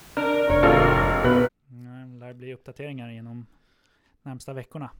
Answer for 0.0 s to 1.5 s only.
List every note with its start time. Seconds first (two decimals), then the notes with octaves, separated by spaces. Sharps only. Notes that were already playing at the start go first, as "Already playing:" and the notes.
0.17 D4 A#4
0.50 F1 C#5
0.63 G#1 F4 A4
1.24 B2 B4